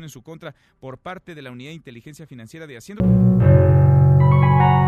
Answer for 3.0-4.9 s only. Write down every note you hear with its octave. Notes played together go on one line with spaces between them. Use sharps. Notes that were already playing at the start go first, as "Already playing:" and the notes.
Already playing: B1 A#2 F#3
F#1 F#2 C#3
B5
C#6
G#5 B5
F#5 A#5